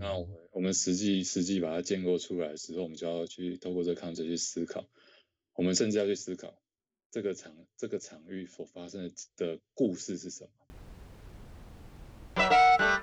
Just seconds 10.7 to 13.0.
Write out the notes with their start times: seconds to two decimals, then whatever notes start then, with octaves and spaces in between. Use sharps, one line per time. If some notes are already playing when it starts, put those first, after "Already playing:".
12.36 F#3 B4 E5
12.50 A#4 E5 F#5
12.79 G3 A3 F#6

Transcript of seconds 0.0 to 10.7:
那我们我们实际实际把它建构出来的时候，我们就要去透过这个 concept 去思考。我们甚至要去思考这个场这个场域所发生的的故事是什么？